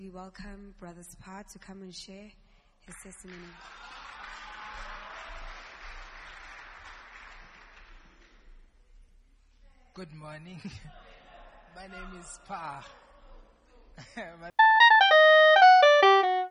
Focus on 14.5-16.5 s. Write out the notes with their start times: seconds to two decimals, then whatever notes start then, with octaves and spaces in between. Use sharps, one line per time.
14.59 A5
14.80 A#5
14.90 A5
15.01 G5
15.11 D#5
15.56 G5
15.62 F#5
15.82 D5
16.02 G4
16.23 F#4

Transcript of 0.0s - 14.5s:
we welcome Brother Spa to come and share his testimony. Good morning. My name is Pa. my